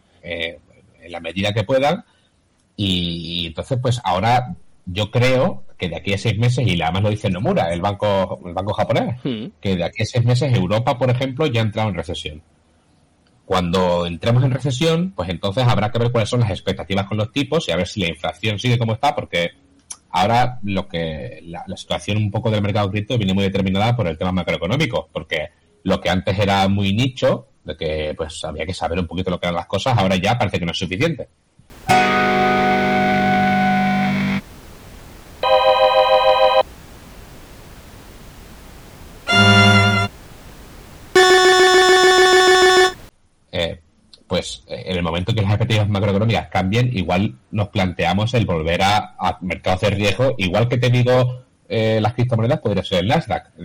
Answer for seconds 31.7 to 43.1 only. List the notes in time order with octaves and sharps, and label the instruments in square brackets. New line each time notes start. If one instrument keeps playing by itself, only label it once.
[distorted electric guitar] G3 B3 [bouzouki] D#4 F#4 G#4 [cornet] F#5
[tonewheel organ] C5 D#5 G5 B5
[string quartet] G#2 G3 F5 F6
[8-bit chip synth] F#4 A6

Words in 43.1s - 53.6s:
Eh, pues en el momento que las expectativas macroeconómicas cambien, igual nos planteamos el volver a, mercados de riesgo, igual que te digo eh, las criptomonedas podría ser el Nasdaq, es